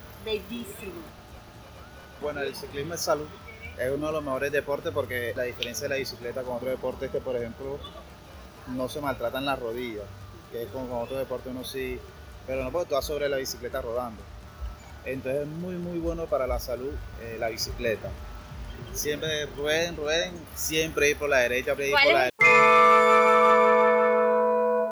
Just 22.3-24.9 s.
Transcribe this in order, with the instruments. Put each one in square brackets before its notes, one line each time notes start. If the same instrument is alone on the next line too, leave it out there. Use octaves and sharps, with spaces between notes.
[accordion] A3 B4 [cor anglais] A4 [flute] D6 [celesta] C7 D#7